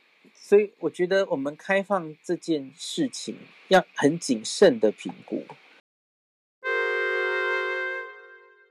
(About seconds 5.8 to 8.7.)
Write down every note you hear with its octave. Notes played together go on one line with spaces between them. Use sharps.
F#4 G#4 A#4 C5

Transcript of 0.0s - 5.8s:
所以我觉得我们开放这件事情要很谨慎的评估，